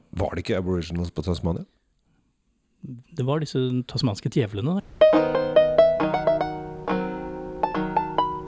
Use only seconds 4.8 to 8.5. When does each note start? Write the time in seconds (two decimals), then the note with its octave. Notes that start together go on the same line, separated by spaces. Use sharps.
5.01 D#5
5.13 D#3 F#3 B3 D#4 C5
5.35 C5
5.56 D#5
5.78 E5
6.00 D#3 F#3 D#4
6.14 F#5
6.27 E5
6.41 F#5
6.88 D#3 F#3 C4
7.63 A5
7.75 D#3 F#3
7.96 A5
8.18 B5